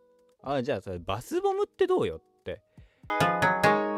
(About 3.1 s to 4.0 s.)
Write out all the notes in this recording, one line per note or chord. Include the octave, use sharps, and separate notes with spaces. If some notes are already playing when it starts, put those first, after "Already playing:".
Already playing: D#4 G#4 B4 D#5
F3
F#3
G#3 D#4 A#4 C#5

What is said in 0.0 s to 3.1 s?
「あじゃあそれバスボムってどうよ?」って